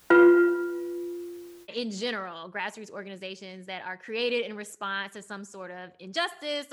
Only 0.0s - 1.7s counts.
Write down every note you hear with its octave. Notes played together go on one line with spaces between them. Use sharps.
F4 B4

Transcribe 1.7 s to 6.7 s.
of in general, grassroots organizations that are created in response to some sort of injustice